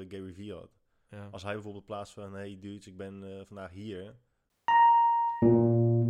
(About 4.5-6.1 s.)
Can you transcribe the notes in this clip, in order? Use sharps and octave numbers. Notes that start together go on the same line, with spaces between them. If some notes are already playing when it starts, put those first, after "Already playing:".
A#5
A#2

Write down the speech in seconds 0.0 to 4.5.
eh, Gary Vee had. Ja. Als hij bijvoorbeeld plaatst van, hey dudes, ik ben eh, vandaag hier.